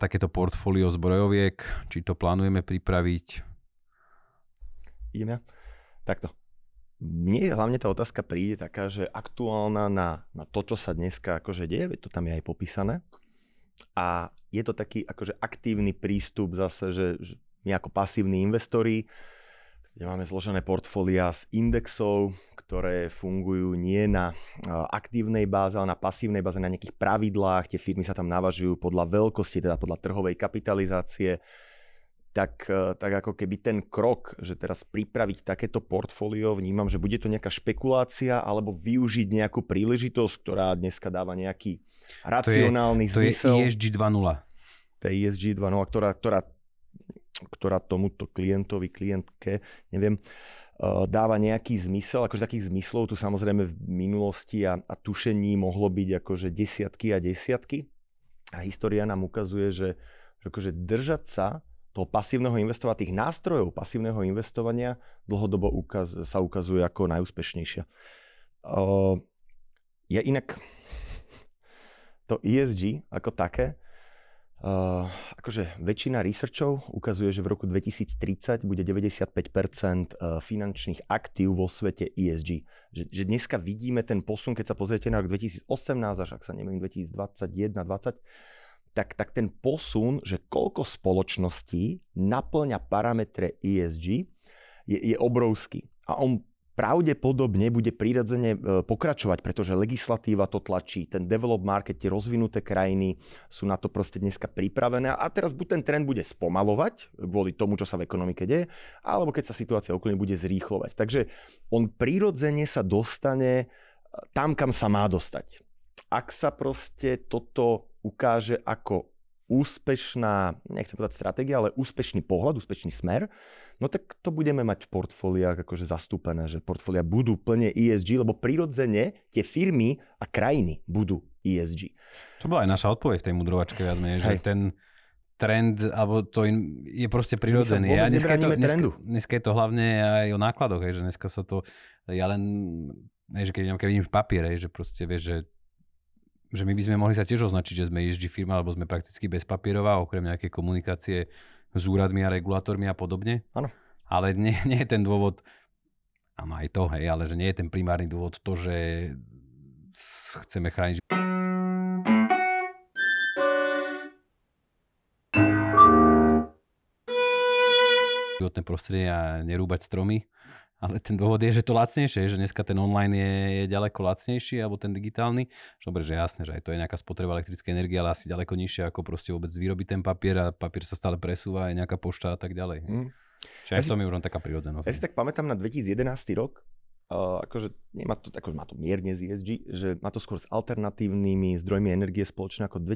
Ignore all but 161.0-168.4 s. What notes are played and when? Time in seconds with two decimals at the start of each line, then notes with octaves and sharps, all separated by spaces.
161.11 F#3
162.07 A2
162.30 F#4
162.97 G6 A6
163.36 D4 F#4 C#5 C6 D6
165.34 C2 G#2 E7
165.73 D#2 G#4 D6
167.11 B4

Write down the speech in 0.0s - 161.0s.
takéto portfólio zbrojoviek, či to plánujeme pripraviť? Idem? Takto. Mne hlavne tá otázka príde taká, že aktuálna na, na to, čo sa dneska akože deje, to tam je aj popísané. A je to taký akože aktívny prístup zase, že, že my ako pasívni investori kde máme zložené portfólia z indexov, ktoré fungujú nie na aktívnej báze, ale na pasívnej báze, na nejakých pravidlách. Tie firmy sa tam navažujú podľa veľkosti, teda podľa trhovej kapitalizácie. Tak, e, tak ako keby ten krok, že teraz pripraviť takéto portfólio, vnímam, že bude to nejaká špekulácia alebo využiť nejakú príležitosť, ktorá dneska dáva nejaký racionálny to je, zmysel. To je ESG 2.0. To je ESG 2.0, ktorá, ktorá ktorá tomuto klientovi, klientke, neviem, eh, dáva nejaký zmysel, akože takých zmyslov tu samozrejme v minulosti a, a tušení mohlo byť akože desiatky a desiatky. A história nám ukazuje, že, že akože držať sa toho pasívneho investovania, tých nástrojov pasívneho investovania dlhodobo ukaz, sa ukazuje ako najúspešnejšia. Uh, je inak to ESG ako také, Uh, akože väčšina researchov ukazuje, že v roku 2030 bude 95% uh, finančných aktív vo svete ESG. Že, že dneska vidíme ten posun, keď sa pozriete na rok 2018 až ak sa neviem 2021 20 tak, tak ten posun, že koľko spoločností naplňa parametre ESG, je, je obrovský. A on pravdepodobne bude prirodzene e, pokračovať, pretože legislatíva to tlačí, ten develop market, tie rozvinuté krajiny sú na to proste dneska pripravené a teraz buď ten trend bude spomalovať kvôli tomu, čo sa v ekonomike deje, alebo keď sa situácia okolí bude zrýchlovať. Takže on prirodzene sa dostane e, tam, kam sa má dostať. Ak sa proste toto ukáže ako úspešná, nechcem povedať stratégia, ale úspešný pohľad, úspešný smer, no tak to budeme mať v portfóliách akože zastúpené, že portfólia budú plne ESG, lebo prirodzene tie firmy a krajiny budú ESG. To bola aj naša odpoveď v tej mudrovačke viac menej, že ten, trend, alebo to in, je proste prirodzený. Ja dneska, je to, dneska, dneska je to hlavne aj o nákladoch, hej, že dneska sa to, ja len, hej, že keď, keď vidím v papiere, hej, že proste vieš, že že my by sme mohli sa tiež označiť, že sme ESG firma, alebo sme prakticky bezpapierová, okrem nejakej komunikácie s úradmi a regulátormi a podobne. Áno. Ale nie, nie je ten dôvod, áno aj to, hej, ale že nie je ten primárny dôvod to, že chceme chrániť